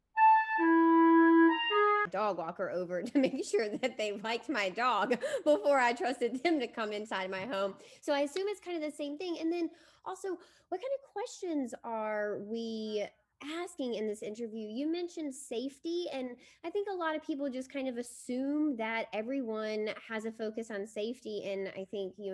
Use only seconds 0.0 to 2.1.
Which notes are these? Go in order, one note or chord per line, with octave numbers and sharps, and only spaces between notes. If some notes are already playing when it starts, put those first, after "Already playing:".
A5
E4
A#5
G#4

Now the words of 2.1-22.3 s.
dog walker over to make sure that they liked my dog before I trusted them to come inside my home. So I assume it's kind of the same thing. And then also, what kind of questions are we asking in this interview. You mentioned safety, and I think a lot of people just kind of assume that everyone has a focus on safety. And I think you